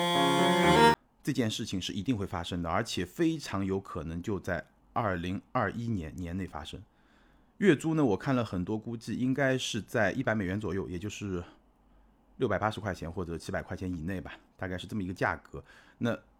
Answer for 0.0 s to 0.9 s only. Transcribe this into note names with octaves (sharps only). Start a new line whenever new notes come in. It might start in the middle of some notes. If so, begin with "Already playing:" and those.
Already playing: F3
C#3
F#3
D#2
A#3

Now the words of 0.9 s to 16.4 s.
这件事情是一定会发生的，而且非常有可能就在二零二一年年内发生。月租呢，我看了很多估计，应该是在一百美元左右，也就是。六百八十块钱或者七百块钱以内吧，大概是这么一个价格。那